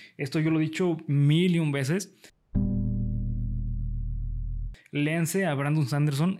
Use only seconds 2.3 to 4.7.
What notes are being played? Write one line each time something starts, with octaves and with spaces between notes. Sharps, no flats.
E1 A#2 G3 B3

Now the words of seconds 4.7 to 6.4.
Léanse a Brandon Sanderson.